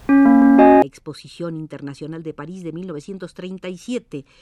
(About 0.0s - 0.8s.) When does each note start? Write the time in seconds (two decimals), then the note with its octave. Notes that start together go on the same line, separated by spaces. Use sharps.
0.09 C#4
0.25 A#3
0.42 C#4
0.58 F#4 D#5 G#5